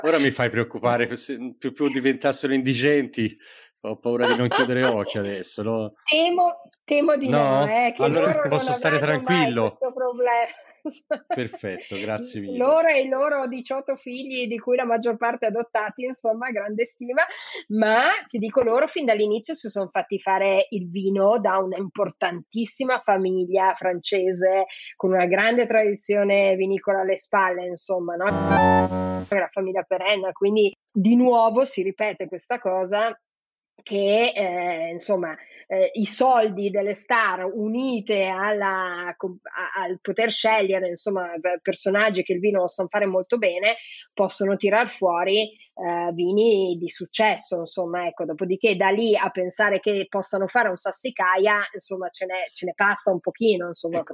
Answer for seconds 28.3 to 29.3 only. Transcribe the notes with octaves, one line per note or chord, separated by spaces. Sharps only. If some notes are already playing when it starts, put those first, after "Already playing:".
Already playing: F#2 E3 G3
G5
F#2 F#3 A5
F#2 F#3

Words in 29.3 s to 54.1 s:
la famiglia Perenna, quindi di nuovo si ripete questa cosa che eh, insomma eh, i soldi delle star unite alla, a, al poter scegliere insomma personaggi che il vino lo sanno fare molto bene possono tirar fuori eh, vini di successo insomma ecco dopodiché da lì a pensare che possano fare un sassicaia insomma ce ne, ce ne passa un pochino insomma ecco.